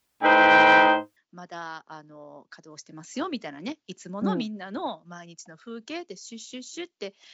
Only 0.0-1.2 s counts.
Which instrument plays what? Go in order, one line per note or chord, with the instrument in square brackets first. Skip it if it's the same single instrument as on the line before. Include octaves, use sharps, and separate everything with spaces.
[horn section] A2 D#4 B4 C5 G5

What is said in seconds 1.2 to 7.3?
まだあの稼働してますよみたいなね、いつものうん。みんなの毎日の風景でシュッシュッシュッって